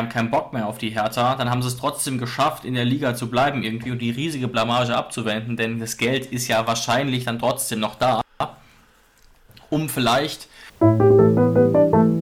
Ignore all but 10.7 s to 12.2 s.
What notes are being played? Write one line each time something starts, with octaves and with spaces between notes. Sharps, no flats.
A2 E4
G4
G4
E3 A3 A4
B3 B4
G3 B3 B4
D4 D5
E3 A3 A4